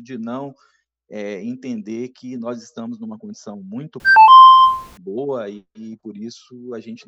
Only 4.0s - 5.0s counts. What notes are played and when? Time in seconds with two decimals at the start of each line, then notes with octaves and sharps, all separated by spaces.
4.05 G6
4.16 A5
4.28 C6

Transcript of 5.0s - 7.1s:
boa e, e por isso a gente